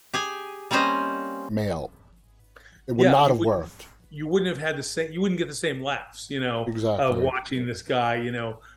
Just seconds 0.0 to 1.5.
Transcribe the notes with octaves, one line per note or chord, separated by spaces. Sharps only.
G4 G#4 G#5
G3 A#3 C4 C#4 C5 D#5